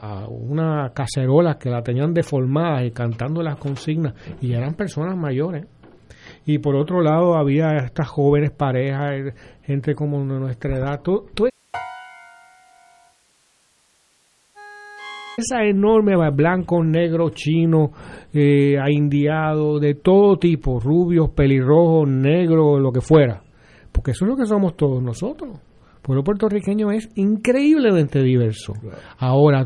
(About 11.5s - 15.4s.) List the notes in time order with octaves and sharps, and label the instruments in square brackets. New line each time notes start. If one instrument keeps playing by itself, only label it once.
[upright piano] F5 F#5 A#5 B5 F#6
[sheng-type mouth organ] G#4 G#5
[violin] C6 C#6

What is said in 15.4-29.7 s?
esa enorme blanco negro chino eh, indiado de todo tipo rubios pelirrojos negros lo que fuera. Porque eso es lo que somos todos nosotros. El pueblo puertorriqueño es increíblemente diverso. Ahora